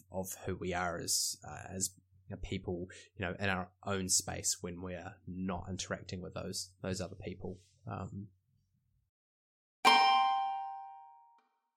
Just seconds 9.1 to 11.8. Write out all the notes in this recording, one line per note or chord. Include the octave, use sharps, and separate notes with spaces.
G5 A#5 C6